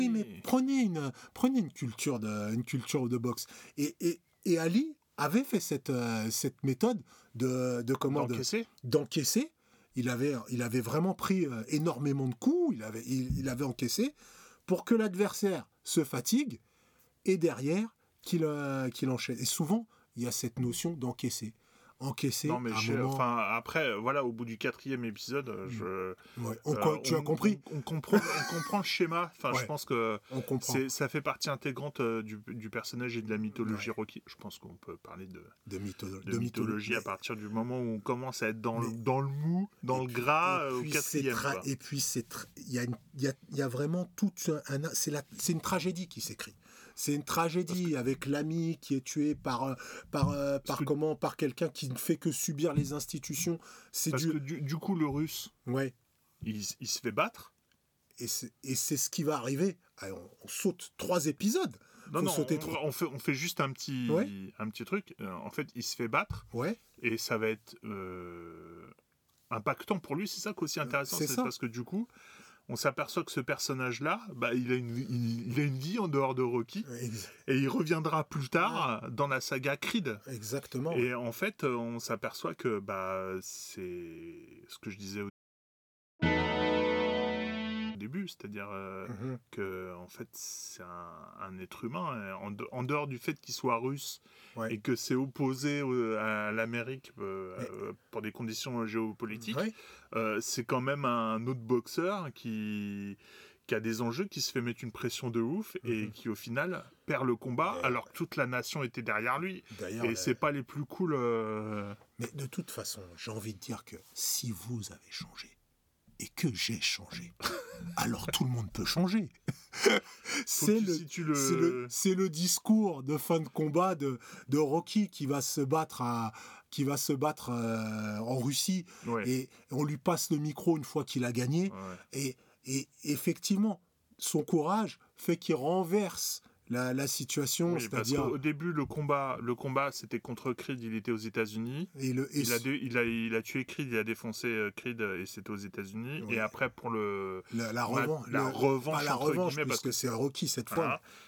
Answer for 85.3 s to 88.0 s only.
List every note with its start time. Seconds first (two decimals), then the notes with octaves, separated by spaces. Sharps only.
86.22 E2 F#3 A3 B3 D#4 A4 B4 F#6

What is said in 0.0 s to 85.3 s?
oui, mais prenez une, prenez une culture de, une culture de boxe. Et, et, et Ali avait fait cette, euh, cette méthode de, de comment de- D'encaisser. Il avait, il avait vraiment pris euh, énormément de coups, il avait, il, il avait encaissé pour que l'adversaire se fatigue et derrière qu'il euh, qu'il enchaîne. Et souvent, il y a cette notion d'encaisser. Encaisser Non, mais à un je- moment- enfin, après, voilà, au bout du quatrième épisode, euh, je. Ouais, on- euh, tu as on- compris on, on comprend, on comprend le schéma. Enfin, Ouais. je pense que On comprend. c'est- ça fait partie intégrante euh, du, du personnage et de la mythologie Rocky. Je pense qu'on peut parler de, De, mytho- de mythologie à partir du moment où on commence à être dans, le, dans le mou, dans Et le puis- gras et au puis c'est quatrième. tra- quoi. Et puis c'est tr- il y a, y, a, il y a vraiment tout un, un- c'est la c'est une tragédie qui s'écrit. C'est une tragédie avec l'ami qui est tué par euh, par euh, par que- comment par quelqu'un qui ne fait que subir les institutions. C'est Parce du que du, du coup, le russe, ouais. il, il se fait battre. Et c'est et c'est ce qui va arriver. On, on saute trois épisodes. Non, Faut non, sauter on, trois. on fait, on fait juste un petit, Ouais. un petit truc. Euh, en fait, il se fait battre Ouais. et ça va être euh, impactant pour lui. C'est ça qui est aussi intéressant. c'est C'est ça. parce que du coup, on s'aperçoit que ce personnage-là, bah, il, a une, il, il a une vie en dehors de Rocky, Ex- et il reviendra plus tard dans la saga Creed. Exactement. Et en fait, euh, on s'aperçoit que bah, c'est ce que je disais au